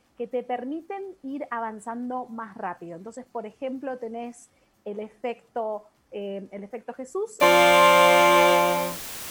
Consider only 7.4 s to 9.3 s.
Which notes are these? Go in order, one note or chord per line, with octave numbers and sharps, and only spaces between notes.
F3 C4 F4 C5 D5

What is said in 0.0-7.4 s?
que te permiten ir avanzando más rápido. Entonces, por ejemplo, tenés el efecto, eh, el efecto Jesús.